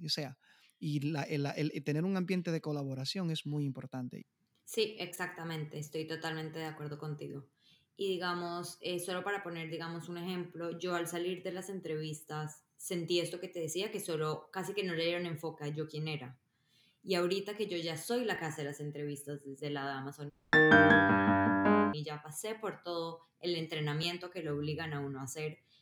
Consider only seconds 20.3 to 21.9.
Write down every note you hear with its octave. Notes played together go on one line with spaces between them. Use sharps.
D#3 A6
G2 G6
G2 G#6
G2
G2
G2
G#3